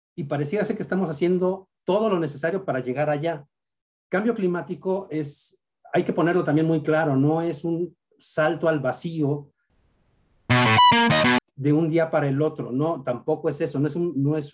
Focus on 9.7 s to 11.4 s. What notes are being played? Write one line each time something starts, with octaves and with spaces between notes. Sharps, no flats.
B2
A2
B5
A#3
D#2 D#5
B2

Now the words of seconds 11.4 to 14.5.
de un día para el otro, no, tampoco es eso, no es un, no es